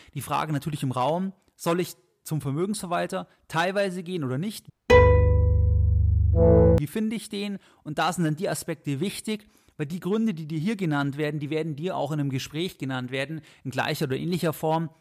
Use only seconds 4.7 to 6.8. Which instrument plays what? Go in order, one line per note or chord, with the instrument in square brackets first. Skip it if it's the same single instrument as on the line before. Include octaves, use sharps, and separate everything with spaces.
[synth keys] G1 D2 G2 [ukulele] B4
[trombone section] A2 E3